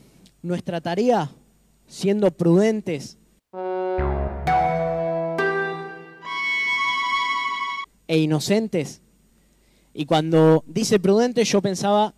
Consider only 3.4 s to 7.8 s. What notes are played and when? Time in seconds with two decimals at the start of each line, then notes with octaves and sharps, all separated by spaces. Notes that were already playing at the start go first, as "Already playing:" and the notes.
3.55 F#3
3.98 C#2
4.47 E3 E4 F#5
5.38 G4
6.25 B5 C#6